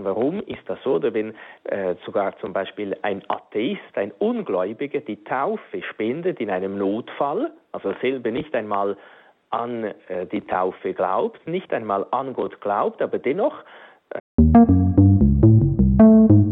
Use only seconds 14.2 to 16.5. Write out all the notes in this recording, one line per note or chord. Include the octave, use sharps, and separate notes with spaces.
D#2
A#3
F#2
G2
C#2
A2
F#1
C2
A3
G#2